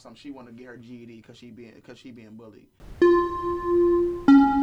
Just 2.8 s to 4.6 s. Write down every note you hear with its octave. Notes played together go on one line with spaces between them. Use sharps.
F4
C#4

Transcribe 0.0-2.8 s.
something. She want to get her GED because she being because she being bullied.